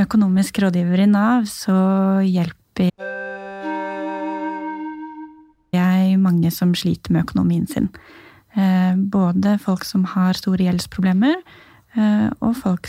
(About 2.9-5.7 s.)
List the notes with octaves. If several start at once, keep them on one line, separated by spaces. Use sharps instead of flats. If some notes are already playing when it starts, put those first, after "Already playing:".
G3 C5
D#4